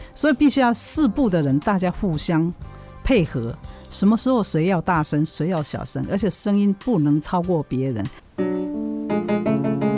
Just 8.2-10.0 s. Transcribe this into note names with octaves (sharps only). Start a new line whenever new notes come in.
F#3 D4
A3
F3 G#3
G#3
C#3 A3
A3
G#3 A3